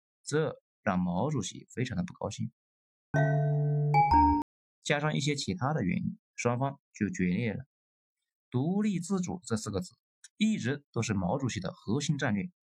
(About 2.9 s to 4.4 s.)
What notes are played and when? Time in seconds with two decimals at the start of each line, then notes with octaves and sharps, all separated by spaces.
3.14 D3 C#4 E5 F5
3.94 G#5
4.11 D#2 D4 A#5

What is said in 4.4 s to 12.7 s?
加上一些其他的原因，双方就决裂了。独立自主这四个字一直都是毛主席的核心战略，